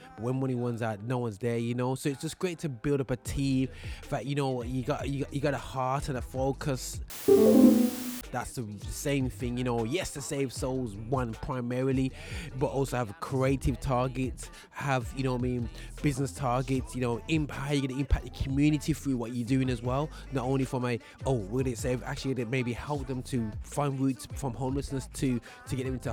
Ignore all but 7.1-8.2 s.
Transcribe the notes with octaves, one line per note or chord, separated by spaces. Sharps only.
G4
A3
C5
C4
B3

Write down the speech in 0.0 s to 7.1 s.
But when money runs out, no one's there, you know? So it's just great to build up a team that, you know, you got, you got, you got a heart and a focus.